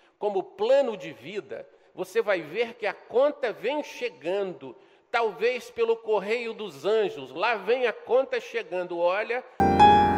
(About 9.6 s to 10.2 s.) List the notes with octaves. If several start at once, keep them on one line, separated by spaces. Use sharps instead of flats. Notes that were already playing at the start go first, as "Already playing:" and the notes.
Already playing: F2 D3 G3 A#3 G5
G#5